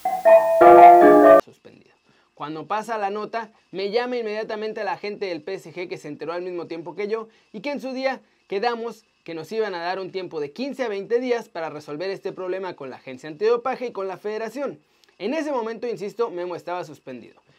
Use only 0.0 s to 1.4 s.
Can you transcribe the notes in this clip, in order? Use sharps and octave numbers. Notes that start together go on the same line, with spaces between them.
F#5
E5 A5 B5
F4 B4 D#5 F5 G#5 D6
F5 G#5 A5
D4 G#4 D#5
C#5 E5 D6